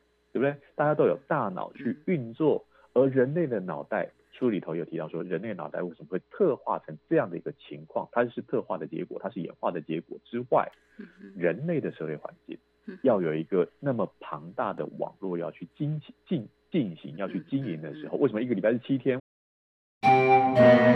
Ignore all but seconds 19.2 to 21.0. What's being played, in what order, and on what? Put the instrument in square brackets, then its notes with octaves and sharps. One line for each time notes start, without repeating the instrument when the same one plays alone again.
[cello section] C3 [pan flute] G5
[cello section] B2 A#3 B3 [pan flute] D#5